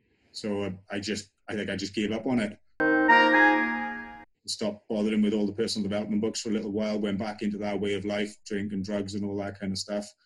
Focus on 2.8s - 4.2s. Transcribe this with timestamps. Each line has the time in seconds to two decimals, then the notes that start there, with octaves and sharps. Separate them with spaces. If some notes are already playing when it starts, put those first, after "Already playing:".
Already playing: D#3 C4 D#4
3.09 F3 A#3 D#4 A#4 A#5
3.34 G#4 G#5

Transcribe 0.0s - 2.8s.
So uh, I just, I think I just gave up on it.